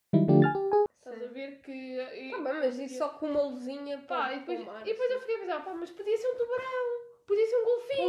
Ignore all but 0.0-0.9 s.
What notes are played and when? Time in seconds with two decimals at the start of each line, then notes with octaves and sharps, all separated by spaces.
0.13 D#3 F#3 G3 D#4 E4
0.28 D3 F3 A3 D4 F4 G4
0.42 G#5 F6 A6
0.55 G4
0.72 G#4 G#5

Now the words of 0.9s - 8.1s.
Estás a ver que. e- Tá bem, mas isso só com uma luzinha para, Pá, e depois, e depois eu fiquei a pensar, pá, mas podia ser um tubarão, podia ser um golfinho.